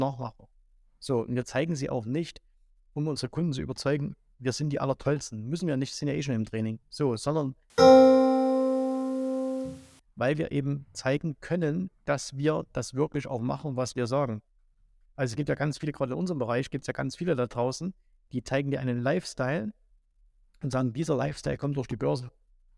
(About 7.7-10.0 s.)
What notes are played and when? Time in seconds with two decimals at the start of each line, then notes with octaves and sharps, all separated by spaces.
7.78 C4 A#4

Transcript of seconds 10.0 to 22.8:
weil wir eben zeigen können, dass wir das wirklich auch machen, was wir sagen. Also es gibt ja ganz viele, gerade in unserem Bereich gibt es ja ganz viele da draußen, die zeigen dir einen Lifestyle und sagen, dieser Lifestyle kommt durch die Börse.